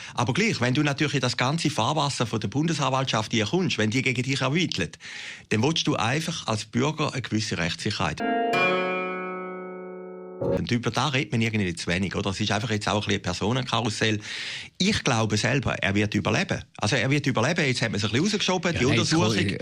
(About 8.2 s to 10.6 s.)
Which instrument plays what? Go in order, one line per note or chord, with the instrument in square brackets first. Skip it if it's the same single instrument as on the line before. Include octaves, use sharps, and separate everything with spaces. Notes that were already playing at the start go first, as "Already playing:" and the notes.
Already playing: [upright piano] A3 C4 D#4 F#4 A4 [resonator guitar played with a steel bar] A#3
[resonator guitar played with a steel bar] F#3
[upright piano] C3 F3 A#3 C#4